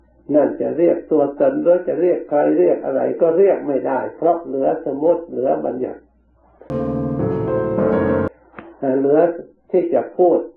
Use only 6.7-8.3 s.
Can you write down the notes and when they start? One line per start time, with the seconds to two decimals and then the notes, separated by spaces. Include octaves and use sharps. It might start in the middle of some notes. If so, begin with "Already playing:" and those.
Already playing: D#2 C#3 A3 C5
7.19 A#1 A2 F#3 A3
7.48 C5
7.78 F#1 F#2 D#3 A3 C5
7.93 A#4 C#5
8.07 C5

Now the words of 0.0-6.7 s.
นั่นจะเรียกตัวตนหรือจะเรียกใครเรียกอะไรก็เรียกไม่ได้ เพราะเหลือสมมติเหลือบัญญัติ